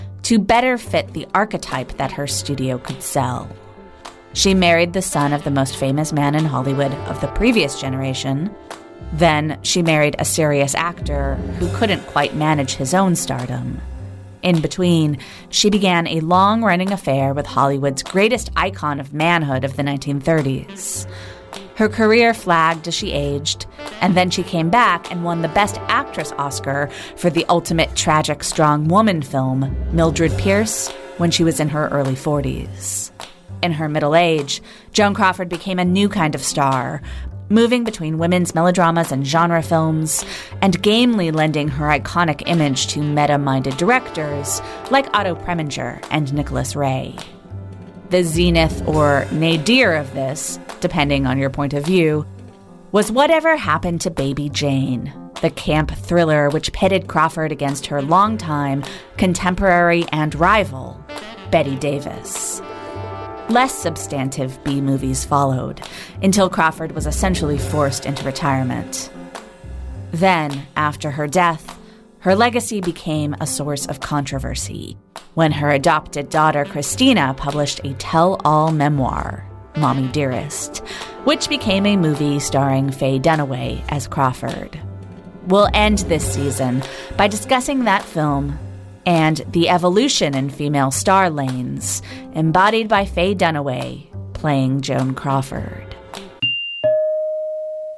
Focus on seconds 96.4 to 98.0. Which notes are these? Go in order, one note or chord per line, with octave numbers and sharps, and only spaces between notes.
F7
D#5